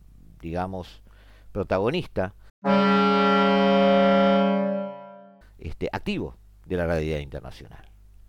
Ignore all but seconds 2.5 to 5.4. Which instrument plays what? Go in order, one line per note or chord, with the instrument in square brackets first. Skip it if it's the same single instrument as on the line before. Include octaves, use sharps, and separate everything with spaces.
[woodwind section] C#3 G3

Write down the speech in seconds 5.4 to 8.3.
este, activo de la realidad internacional.